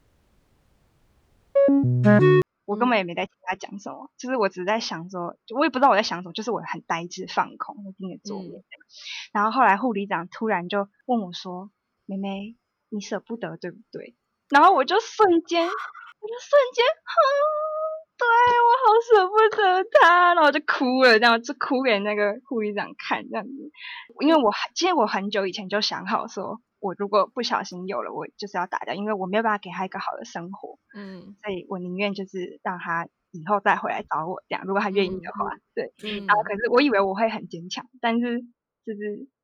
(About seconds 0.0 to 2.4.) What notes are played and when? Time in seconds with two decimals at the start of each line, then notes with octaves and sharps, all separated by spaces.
1.55 C#5
1.68 C#4
1.83 B2
2.04 G#3
2.20 D3 F#4